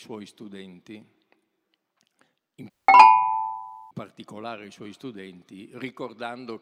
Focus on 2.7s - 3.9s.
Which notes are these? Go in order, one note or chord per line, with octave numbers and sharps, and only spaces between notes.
G5
B5
A5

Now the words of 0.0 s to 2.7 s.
suoi studenti, in